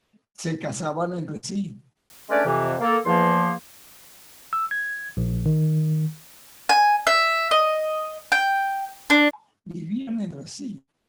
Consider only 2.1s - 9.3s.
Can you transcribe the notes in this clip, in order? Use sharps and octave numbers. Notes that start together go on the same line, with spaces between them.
G#3 A3 C#4 D4 B4 D5
F2 C3 E3
A#3 A4
E2 F3 A#3 C6
E6
G#6
A#1
D#3
G#5
E5
D#5
G5
D4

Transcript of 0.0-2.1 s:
Se casaban entre sí,